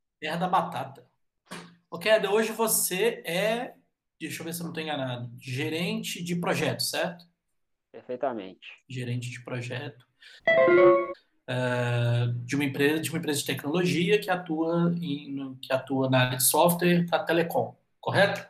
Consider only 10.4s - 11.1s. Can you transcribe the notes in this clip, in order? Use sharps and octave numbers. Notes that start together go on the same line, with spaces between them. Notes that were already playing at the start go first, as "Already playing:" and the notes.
E5
C5
F4
C#5